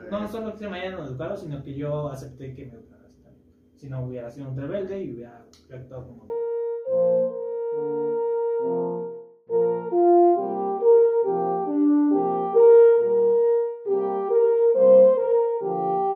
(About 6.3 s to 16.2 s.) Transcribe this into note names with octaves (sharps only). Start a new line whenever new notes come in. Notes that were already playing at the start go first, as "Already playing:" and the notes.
Already playing: A#4
A#2 F3 A#3 C5
A#4
D3 A#3
C3 F3 A#3
A#2 F3 A#3 A#4
F4
C3 G3 A#3 G4
A#4
C3 F3 A#3 G4
D4
C3 F3 A#3 G4
A#4
A#2 G3 A#3 A#4
C3 G3 A#3 G4
A#4
C3 G3 A#3 C5
A#4
D3 F3 A#3 G4